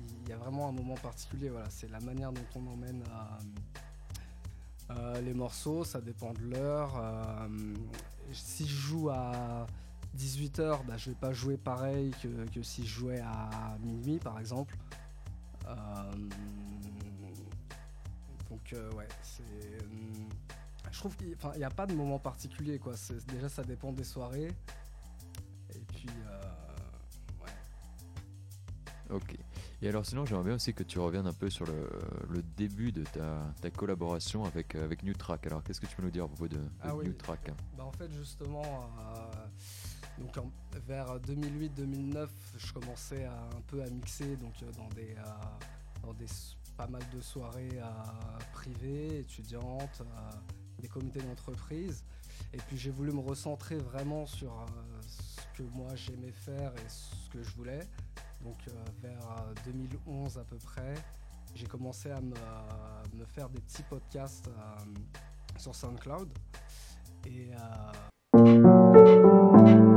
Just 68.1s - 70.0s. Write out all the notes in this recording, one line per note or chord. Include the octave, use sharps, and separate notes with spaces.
A#2
F#3
A4
G3
A2